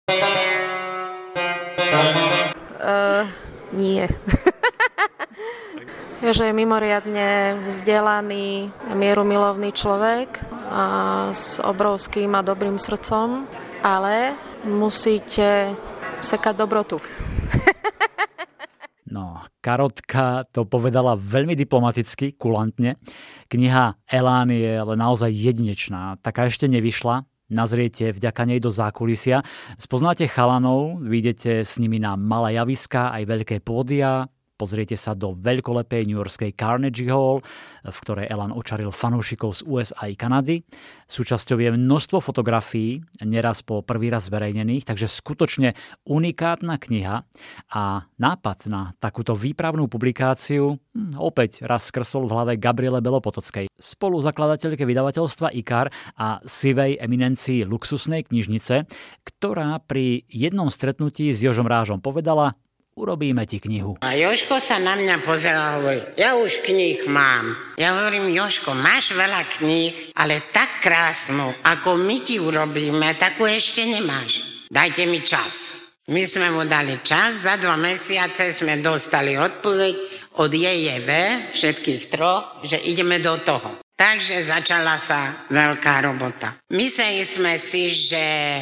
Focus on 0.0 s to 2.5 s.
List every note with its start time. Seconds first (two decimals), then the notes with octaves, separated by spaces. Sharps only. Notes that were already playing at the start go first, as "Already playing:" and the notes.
0.08 F#3
0.22 G3
0.35 F#3
1.36 F3
1.78 F3
1.92 D3
1.98 D#3
2.14 E3
2.30 F3